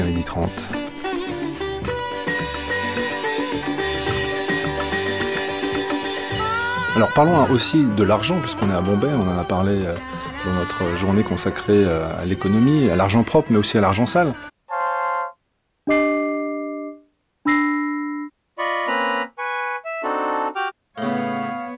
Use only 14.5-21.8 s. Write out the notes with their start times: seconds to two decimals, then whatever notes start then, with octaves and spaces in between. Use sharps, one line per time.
14.70 C5 C#5 F5 G#5 A5 C6
15.87 D4 G4 D#5 D6 C7
17.45 D4 B5 E6 A#6 C7
18.58 F4 D5 D#5 B5 C#6
18.87 A#3 C4 C#4 B4 A#5 B5
19.38 B4 G#5 C#6
19.85 E5
20.03 C4 D4 D#4 F#4 A4
20.56 F#4 G4 G5 D6 F6
20.98 A2 C#3 B3 C#5 F5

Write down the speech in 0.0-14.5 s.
12h30. Alors parlons aussi de l'argent, puisqu'on est à Bombay, on en a parlé euh, dans notre journée consacrée euh, à l'économie, à l'argent propre, mais aussi à l'argent sale.